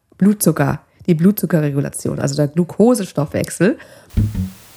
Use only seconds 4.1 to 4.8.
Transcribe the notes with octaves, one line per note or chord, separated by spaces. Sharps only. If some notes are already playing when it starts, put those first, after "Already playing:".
G#2
F#2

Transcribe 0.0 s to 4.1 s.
Blutzucker, die Blutzuckerregulation, also der Glukosestoffwechsel.